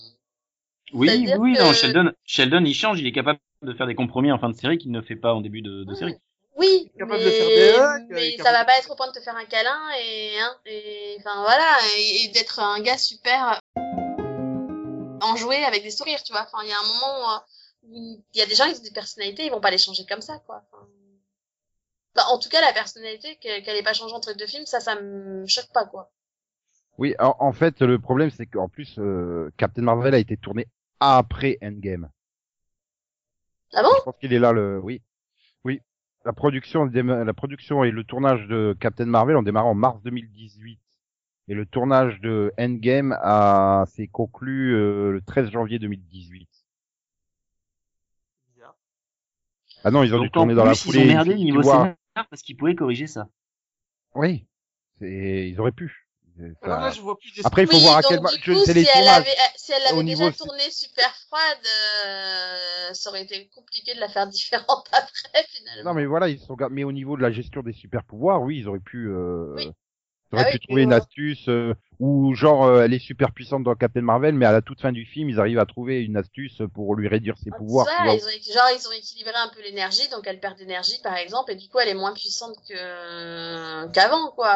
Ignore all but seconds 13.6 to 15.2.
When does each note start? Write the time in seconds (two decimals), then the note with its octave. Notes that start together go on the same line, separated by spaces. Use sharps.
13.76 C4 F5
13.92 G#3
13.97 F5
14.07 D#4
14.18 C3 G#4
14.38 C4
14.54 G#3
14.69 D#4
14.84 C3
14.99 G#3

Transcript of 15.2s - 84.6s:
enjoué avec des sourires, tu vois. Enfin, il y a un moment euh, où il y a des gens qui ont des personnalités, ils vont pas les changer comme ça, quoi. Enfin, bah, en tout cas, la personnalité qu'elle ait pas changé entre les deux films, ça, ça me choque pas, quoi. Oui, en, en fait, le problème, c'est qu'en plus, euh, Captain Marvel a été tourné après Endgame. Ah bon? Je pense qu'il est là le, oui, oui. La production, déma- la production et le tournage de Captain Marvel ont démarré en mars 2018. Et le tournage de Endgame a, s'est conclu euh, le 13 janvier 2018. Ah non, ils ont dû Donc tourner dans la foulée. ils ont merdé niveau vois. scénario parce qu'ils pouvaient corriger ça. Oui. C'est, ils auraient pu. C'est- ça- Alors là, je vois plus des Après, il faut oui, voir à quel c'est si elle avait, si elle Au avait niveau- déjà tourné super froide, euh, ça aurait été compliqué de la faire différente après, finalement. Non, mais voilà, ils sont, mais au niveau de la gestion des super pouvoirs, oui, ils auraient pu, euh, Oui. Ils auraient Ah pu oui, trouver une euh, astuce, euh, ou genre, euh, elle est super puissante dans Captain Marvel, mais à la toute fin du film, ils arrivent à trouver une astuce pour lui réduire ses pouvoirs. tu Ouais, vois. ils ont, genre, ils ont équilibré un peu l'énergie, donc elle perd d'énergie, par exemple, et du coup, elle est moins puissante que, qu'avant, quoi.